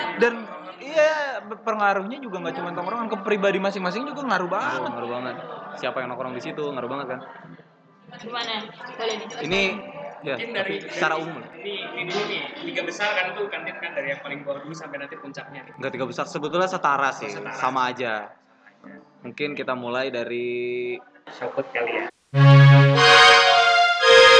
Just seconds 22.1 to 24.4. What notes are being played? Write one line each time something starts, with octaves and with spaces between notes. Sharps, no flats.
C#3 C#4
A#4 C#5 F#5 C6 D#6 G6
F5
A#4 C5 C6 D#6 G#6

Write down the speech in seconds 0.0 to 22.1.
Dan iya pengaruhnya juga nggak cuma tongkrongan ke pribadi masing-masing juga ngaruh banget. ngaruh banget. Siapa yang nongkrong di situ ngaruh banget kan? Gimana? Boleh ini ya mungkin dari tapi secara dari- umum. ini ini dulu nih tiga besar kan tuh kantin kan dari yang paling bawah dulu sampai nanti puncaknya. Nih Enggak tiga besar. Sebetulnya setara sih setara. sama aja. Mungkin kita mulai dari Sopot kali ya.